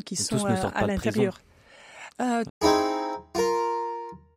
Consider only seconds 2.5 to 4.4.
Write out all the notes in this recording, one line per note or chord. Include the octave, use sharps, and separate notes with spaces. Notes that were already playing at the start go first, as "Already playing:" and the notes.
C4 D#4 E4 G#4
F4 A#4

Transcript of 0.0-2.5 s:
qui sont à, l'intérieur. Ah,